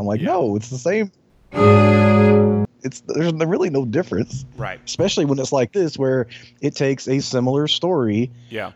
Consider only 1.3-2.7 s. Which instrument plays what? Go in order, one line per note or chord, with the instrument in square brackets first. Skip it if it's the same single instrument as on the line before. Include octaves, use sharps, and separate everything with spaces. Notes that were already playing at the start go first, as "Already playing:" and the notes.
[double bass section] G#2 [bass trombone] F#3 [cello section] D4 G#4